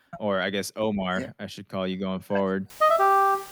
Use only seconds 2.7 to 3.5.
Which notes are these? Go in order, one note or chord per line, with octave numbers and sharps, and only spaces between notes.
D#5
E5
G4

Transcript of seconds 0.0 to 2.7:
Or I guess Omar, yeah. I should call you going forward.